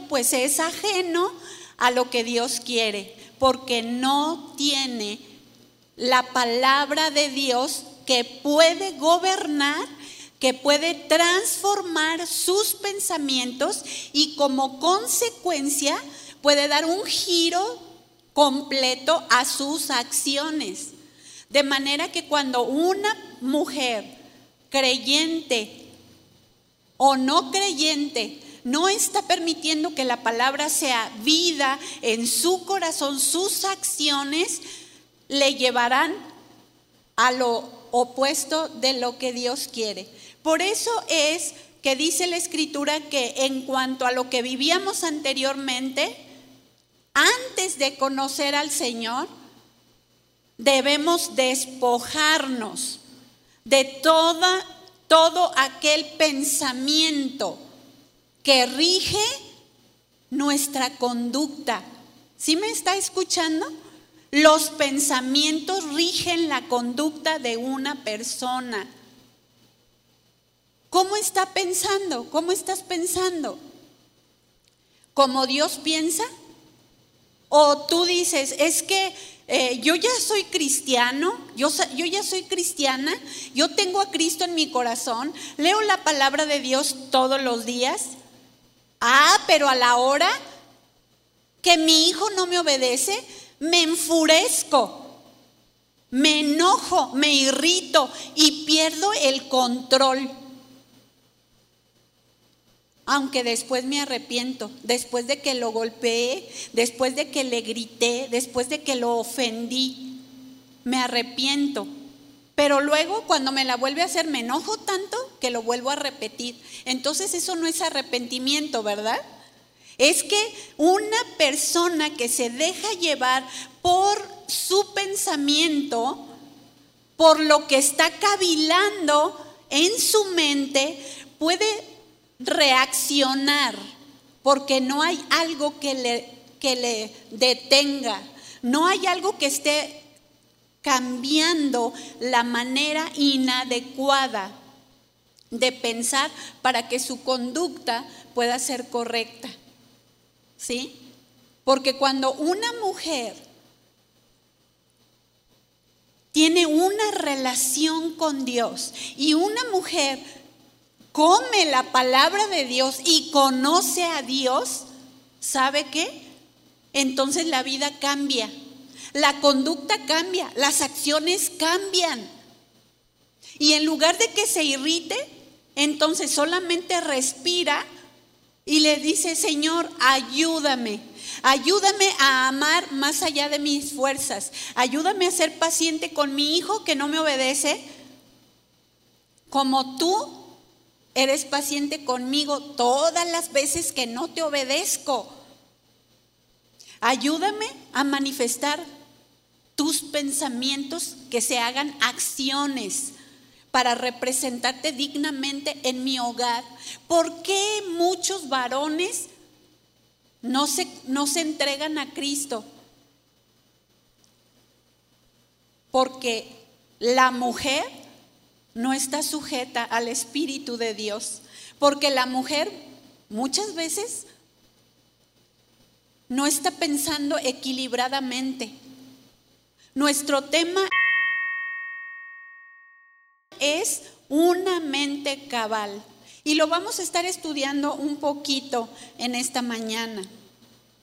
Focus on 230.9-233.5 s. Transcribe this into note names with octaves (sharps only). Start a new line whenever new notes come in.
C#6 A#6 C7 C#7 E7 G7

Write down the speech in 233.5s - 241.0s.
es una mente cabal. Y lo vamos a estar estudiando un poquito en esta mañana.